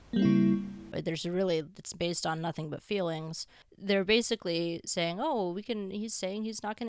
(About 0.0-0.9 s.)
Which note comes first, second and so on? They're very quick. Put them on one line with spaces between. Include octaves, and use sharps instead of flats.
A#3 G3 C4 E4 C#3